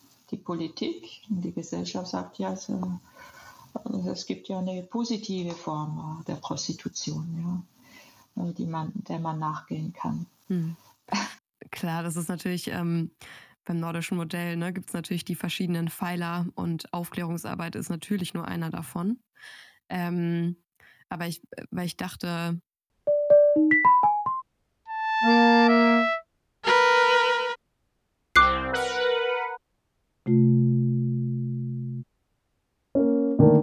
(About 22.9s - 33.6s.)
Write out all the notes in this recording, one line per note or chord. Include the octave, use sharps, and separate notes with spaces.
D5
D5
D#4
B6
B5
G#5
C6
A5
A#3
E5
A#4 B4
C2 C4 D6 F#6 C7
A#4 B4 F#5
C3 A3 F4
A#3 C#4
D3 D#3 A3 A#3 D4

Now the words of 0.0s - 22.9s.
die Politik und die Gesellschaft sagt ja, also, also es gibt ja eine positive Form der Prostitution, ja, äh, die man, der man nachgehen kann. Mhm. Klar, das ist natürlich ähm, beim nordischen Modell, ne, gibt es natürlich die verschiedenen Pfeiler und Aufklärungsarbeit ist natürlich nur einer davon. Ähm, aber ich, weil ich dachte,